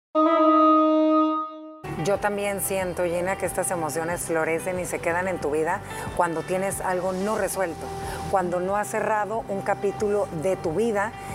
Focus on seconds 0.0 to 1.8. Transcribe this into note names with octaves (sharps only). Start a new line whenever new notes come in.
D#4
E4
D#4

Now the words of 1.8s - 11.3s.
Yo también siento, Gina, que estas emociones florecen y se quedan en tu vida cuando tienes algo no resuelto, cuando no has cerrado un capítulo de tu vida